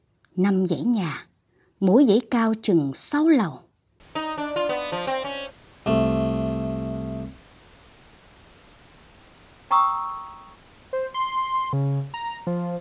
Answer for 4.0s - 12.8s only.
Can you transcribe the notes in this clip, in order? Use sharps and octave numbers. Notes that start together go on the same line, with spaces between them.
D#4
D4
F4
B3
F3
C4
C#4
C2 A3
G5 A#5 C#6 D#6 E6
C5
C6
C#3
A#5
F3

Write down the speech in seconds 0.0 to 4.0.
năm dãy nhà, mỗi dãy cao chừng sáu lầu.